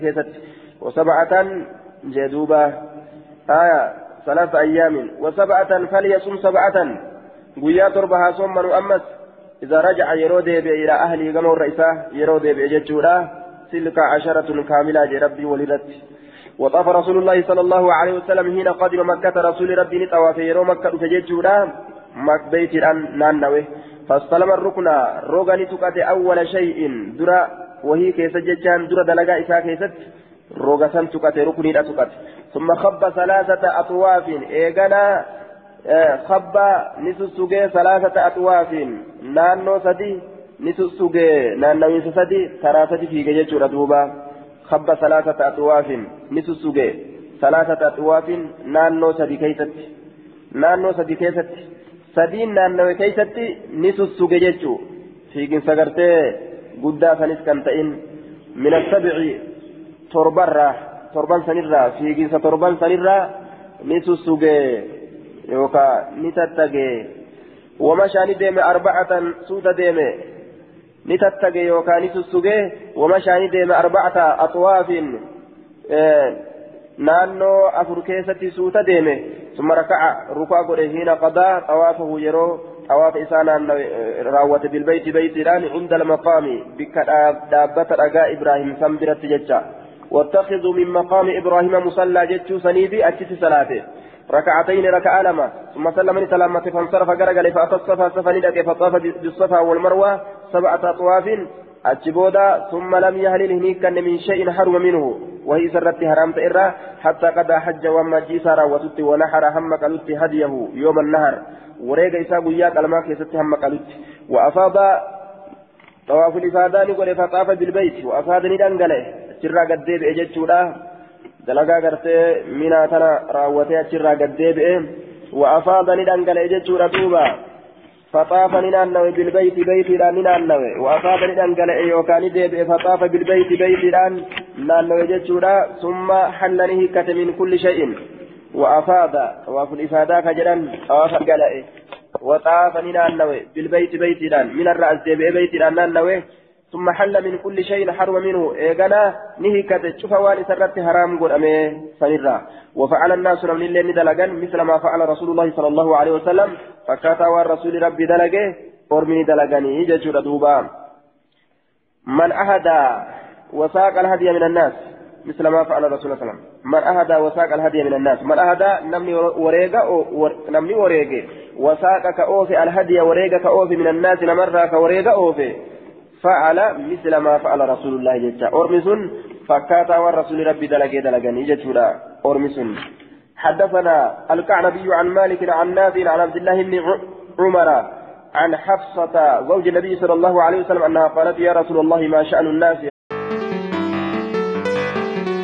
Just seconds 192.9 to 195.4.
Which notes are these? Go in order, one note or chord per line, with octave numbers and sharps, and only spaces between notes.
G1 A4
A3
G4
F#3
G2 E4
G1
A3
F#3 A4
G2
B4
G1
A3 G4
F#3
F#4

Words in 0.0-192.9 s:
كيست. وسبعة جدوبة. آية ثلاثة أيام. وسبعة فليصوم سبعة قيا تربة هاسومنوا أمس إذا رجع يرودي إلى أهله كما الرئيسة يرودي بأججورا تلك عشرة كاملة ربي ولدت وطاف رسول الله صلى الله عليه وسلم حين قدم مكة رسول ربي نطوى يرو مكة فججودا مك بيت الآن نانوي فاستلم الركن روغاني تقاتي أول شيء درا وهي كيس ججان درا دلقا إسا كيست روغا سن تقاتي ركني لا تقاتي ثم خب ثلاثة أطواف إيغانا خب نسسوغي ثلاثة أطواف نانو سدي نسسوغي نانو سدي ثلاثة في ججورا دوبا خب ثلاثة أطواف نسسوغي ثلاثة أطواف نانو سدي كيست نانو سدي كيست سدين نانو كيست نسسوغي جيتشو فيقين سغرتي قدا سنس كنتئن من السبع تربرة تربان سنرة فيقين ستربان سنرة نسسوغي يوكا نتتغي ومشى ندم أربعة سودة yookaan ni sussuge wamashaa ni deeme arbacata axwaafin naannoo afur keessatti suuta deeme summa rakaca rukaa godhe hiina qadaa xawaafahu yeroo xawaafa isaa raawwate bilbeyti beytiidhaan cinda almaqaami bikka dhaabbata dhagaa ibraahim san biratti jecha واتخذوا من مقام إبراهيم مصلى جتشو سنيفي أتشت صلاته ركعتين ركعة لما ثم سلم سلامة فانصرف قرقل فأتى الصفا صفا ندك فطاف بالصفا والمروة سبعة أطواف أجبودا ثم لم يهلل هنيك من شيء حرم منه. وهي سرت حرامت إرى حتى قد حج وما جيسارا وتت ونحر هم قلت هديه يوم النهر. وريق إساق وياك الماك يست هم قلت وأفاض طواف الإفادة نقول فطاف بالبيت. وأفاد ندنقله سرا قد ديب إجتشودا dalagaa gartee minaa tana raawwatee achirraa gad deebi'e wa'afaada ni dhangala'e jechuudha duuba bilbeyti beytiidhaan ni naannawe wa'afaada ni dhangala'e yookaan ni deebi'e faxaafa bilbeyti beytiidhaan naannawe jechuudha summa halla ni hiikkate min kulli shay'in wa'afaada waaful ifaadaa ka jedhan xawaafa gala'e waxaafa ni naannawe bilbeyti beytiidhaan minarraa as deebi'e beytiidhaan naannawe ثم حل من كل شيء حرم منه. إيقنا نهكت شوف وان سرت حرام قد أمي سنرا وفعل الناس من الليل دلقا مثل ما فعل رسول الله صلى الله عليه وسلم. فكاتا والرسول ربي دلقه أرمي دلقني ججر دوبا. من أهدى وساق الهدي من الناس. مثل ما فعل الرسول صلى الله عليه وسلم. من أهدى وساق الهدي من الناس. من أهدى نمني وريقا نمني وريقا وساق كأوفي الهدي وريقا كأوفي من الناس. نمرة كوريقا أوفي. فعل مثل ما فعل رسول الله جتا. أرمسون فكاتا والرسول ربي دلقي دلقني جتولا أرمسون حدثنا الكعنبي عن مالك عن نافع عن عبد الله بن عمر عن حفصة زوج النبي صلى الله عليه وسلم أنها قالت يا رسول الله ما شأن الناس؟